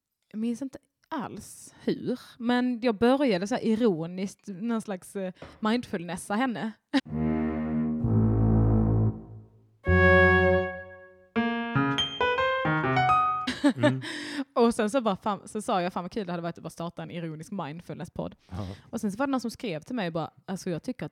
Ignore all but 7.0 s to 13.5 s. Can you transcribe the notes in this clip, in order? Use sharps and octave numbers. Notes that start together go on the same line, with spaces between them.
D#2
A1
F2 F#3 C#5
A#3
C#3
G7
B4
C5
D#3
C3
F#5
D#6